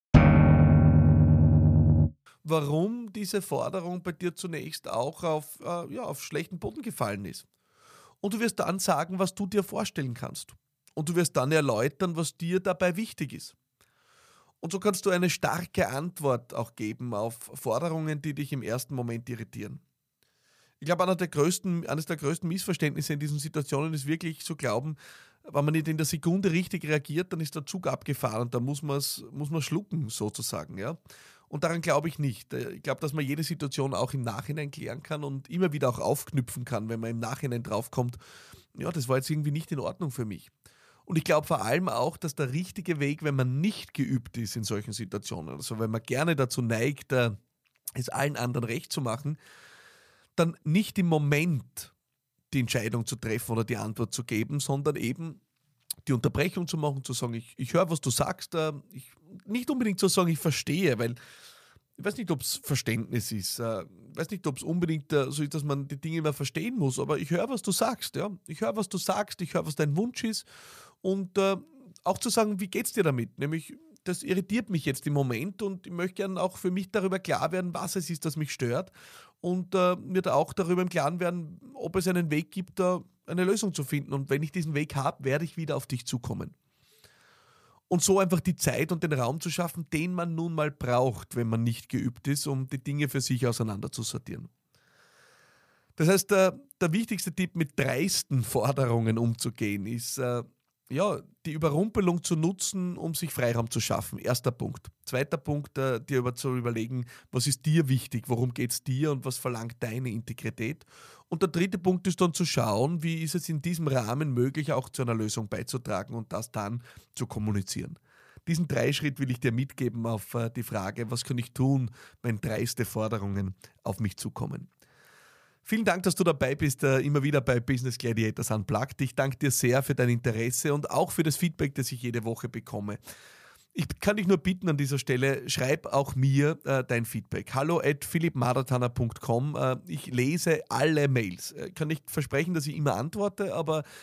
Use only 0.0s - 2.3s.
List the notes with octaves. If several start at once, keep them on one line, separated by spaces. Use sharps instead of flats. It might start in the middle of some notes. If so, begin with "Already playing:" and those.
G1 D#2 C#3